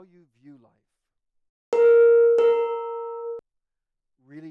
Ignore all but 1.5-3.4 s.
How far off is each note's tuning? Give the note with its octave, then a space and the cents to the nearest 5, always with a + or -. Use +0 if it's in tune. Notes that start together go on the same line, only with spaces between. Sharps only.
A#4 +5
A#4 -5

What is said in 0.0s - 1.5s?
you view life